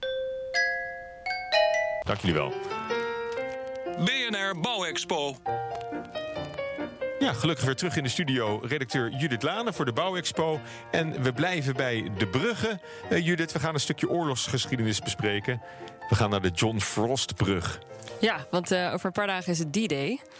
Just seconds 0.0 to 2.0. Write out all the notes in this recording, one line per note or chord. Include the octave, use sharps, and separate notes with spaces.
C5
F5 G#6 B6
F#5 G6
D#5 E5 G#5 A#6 F#7
B6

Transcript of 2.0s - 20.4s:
Dank jullie wel. BNR Bouwexpo. Ja, gelukkig weer terug in de studio. Redacteur Judith Lane voor de Bouwexpo. En we blijven bij de bruggen. Judith, we gaan een stukje oorlogsgeschiedenis bespreken. We gaan naar de John Frostbrug. Ja, want eh, over een paar dagen is het D-Day.